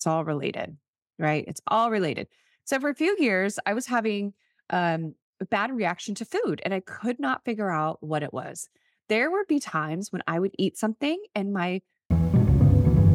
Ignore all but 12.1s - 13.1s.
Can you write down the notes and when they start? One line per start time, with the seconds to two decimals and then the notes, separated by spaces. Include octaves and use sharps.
12.11 E2 E3
12.34 G2 B2 G3
12.45 G#1 C#2
12.61 D2 G2 C#3 B3
12.85 D2 E3
12.96 F1 G2 E3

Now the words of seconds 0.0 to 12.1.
it's all related, right? It's all related. So for a few years, I was having um, a bad reaction to food and I could not figure out what it was. There would be times when I would eat something and my